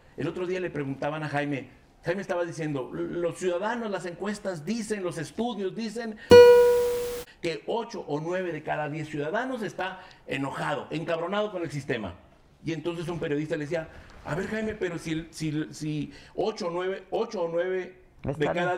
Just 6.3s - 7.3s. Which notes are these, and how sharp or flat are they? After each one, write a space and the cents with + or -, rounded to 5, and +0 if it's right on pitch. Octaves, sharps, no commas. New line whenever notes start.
B4 -35